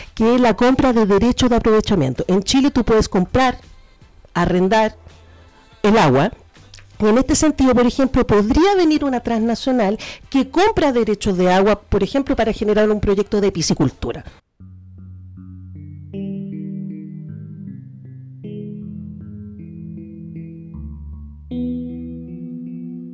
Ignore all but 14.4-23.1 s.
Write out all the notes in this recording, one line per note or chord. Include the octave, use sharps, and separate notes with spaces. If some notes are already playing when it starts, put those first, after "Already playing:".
F#2
F#2
F#2
D3
D#3 G3
D#3
D#3
G#2
C3
C3
E3 G#3
F2
G#2
E3
E3
E3
D2
D2
E3 B3
E3
F3
F3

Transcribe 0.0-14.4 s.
que es la compra de derechos de aprovechamiento. En Chile tú puedes comprar, arrendar el agua, y en este sentido, por ejemplo, podría venir una transnacional que compra derechos de agua, por ejemplo, para generar un proyecto de piscicultura.